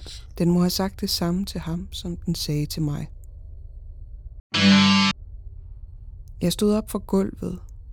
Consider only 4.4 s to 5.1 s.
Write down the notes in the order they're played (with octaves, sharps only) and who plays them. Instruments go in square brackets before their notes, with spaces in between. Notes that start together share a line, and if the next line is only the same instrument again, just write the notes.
[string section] G2 [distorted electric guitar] E3
[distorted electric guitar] D3